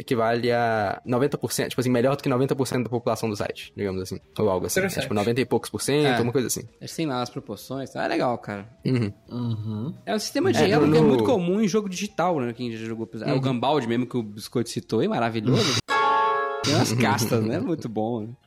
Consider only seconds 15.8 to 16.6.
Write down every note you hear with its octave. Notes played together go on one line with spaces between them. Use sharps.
G#4 A4 C#5 F5